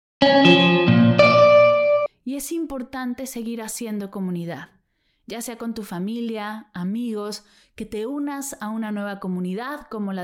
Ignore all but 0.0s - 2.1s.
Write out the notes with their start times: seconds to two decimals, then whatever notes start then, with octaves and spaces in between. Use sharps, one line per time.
0.22 C#4
0.45 F3
0.88 A#2
1.19 D5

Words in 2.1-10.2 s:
y es importante seguir haciendo comunidad, ya sea con tu familia, amigos, que te unas a una nueva comunidad como la